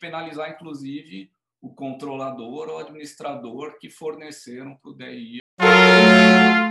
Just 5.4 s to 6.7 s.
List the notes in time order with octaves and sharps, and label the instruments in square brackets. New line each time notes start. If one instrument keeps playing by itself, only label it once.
[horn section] F#3 [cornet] F4 [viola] A4 A#4
[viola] A3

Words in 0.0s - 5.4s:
penalizar, inclusive, o controlador ou administrador que forneceram para o DI